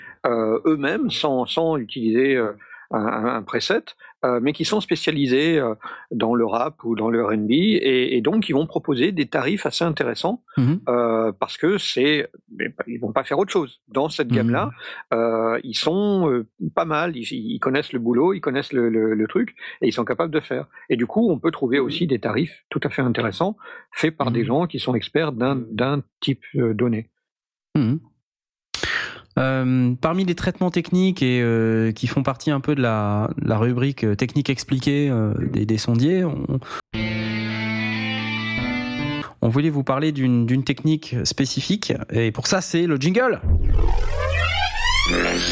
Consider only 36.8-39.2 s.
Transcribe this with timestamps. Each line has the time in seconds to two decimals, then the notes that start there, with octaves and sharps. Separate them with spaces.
36.94 A2 F3
37.22 G#3
37.50 A3
37.76 B3
37.92 D4
37.96 C4
38.18 D4
38.38 E4
38.58 B2 D4
38.99 D3